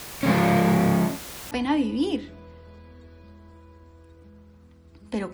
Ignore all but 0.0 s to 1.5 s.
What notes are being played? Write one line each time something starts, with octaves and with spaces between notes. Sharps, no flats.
F3 G#3 C#4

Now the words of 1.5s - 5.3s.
pena vivir, pero